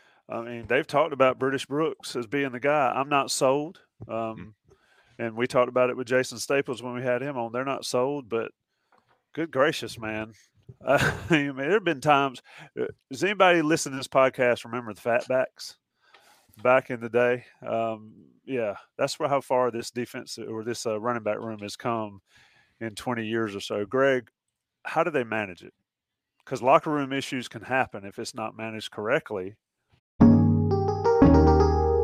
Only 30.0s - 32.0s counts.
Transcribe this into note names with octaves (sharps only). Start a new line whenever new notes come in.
G2 D#3 A#3 C#4 G#4
G4
G#4
G4 A#4
D#2 D#3 G#3 C#4 G#4
G4 A#4
G4 A#4
G#4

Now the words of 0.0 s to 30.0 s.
I mean, they've talked about British Brooks as being the guy. I'm not sold. Um, mm-hmm. And we talked about it with Jason Staples when we had him on. They're not sold, but good gracious, man. Uh, I mean, there have been times. Uh, does anybody listen to this podcast remember the Fatbacks? back in the day. Um, yeah, that's how far this defense or this uh, running back room has come in 20 years or so. Greg, how do they manage it? Because locker room issues can happen if it's not managed correctly.